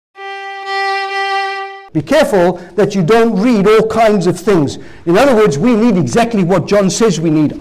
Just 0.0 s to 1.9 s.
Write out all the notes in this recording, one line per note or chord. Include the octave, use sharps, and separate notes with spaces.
G4
G4
G4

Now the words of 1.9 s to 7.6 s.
Be careful that you don't read all kinds of things. In other words, we need exactly what John says we need.